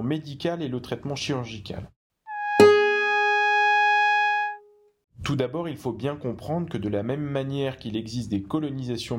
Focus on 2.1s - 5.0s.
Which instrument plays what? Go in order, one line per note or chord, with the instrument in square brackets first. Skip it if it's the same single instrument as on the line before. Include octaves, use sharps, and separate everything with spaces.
[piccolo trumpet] G#5
[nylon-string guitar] G#4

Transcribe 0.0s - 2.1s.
médical et le traitement chirurgical.